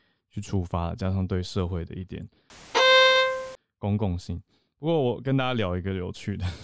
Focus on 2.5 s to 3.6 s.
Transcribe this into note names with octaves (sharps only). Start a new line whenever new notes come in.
C5